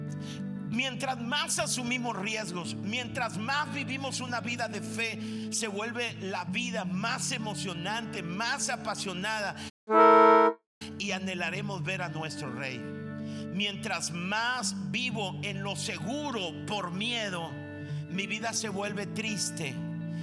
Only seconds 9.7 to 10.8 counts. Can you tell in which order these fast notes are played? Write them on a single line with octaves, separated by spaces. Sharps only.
A3 E4 A#4